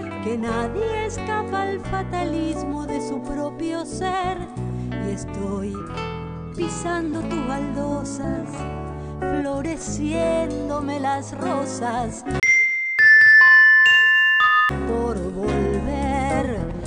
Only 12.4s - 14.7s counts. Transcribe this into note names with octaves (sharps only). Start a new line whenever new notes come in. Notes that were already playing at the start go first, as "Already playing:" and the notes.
C7
A6
A6
C6
F7
D#6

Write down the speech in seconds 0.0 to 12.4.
que nadie escapa al fatalismo de su propio ser y estoy pisando tus baldosas, floreciéndome las rosas